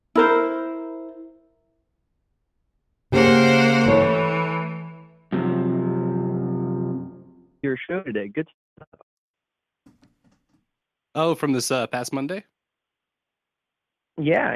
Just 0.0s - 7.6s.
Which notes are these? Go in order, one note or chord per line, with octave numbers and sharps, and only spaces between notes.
E4 A#4 C5
C#3 A#3 G4 C5 F#5
E3 A3 C#5
F#2 C3 F3